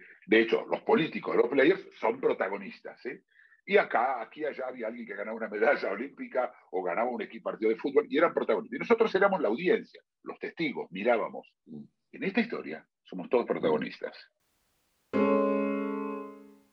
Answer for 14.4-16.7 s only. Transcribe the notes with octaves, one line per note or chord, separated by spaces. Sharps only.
G#3 C#4 A4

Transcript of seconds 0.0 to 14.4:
De hecho, los políticos, los players, son protagonistas. ¿eh? Y acá, aquí, allá había alguien que ganaba una medalla olímpica o ganaba un equipo partido de fútbol y eran protagonistas. Y nosotros éramos la audiencia, los testigos, mirábamos. Mm. En esta historia somos todos protagonistas.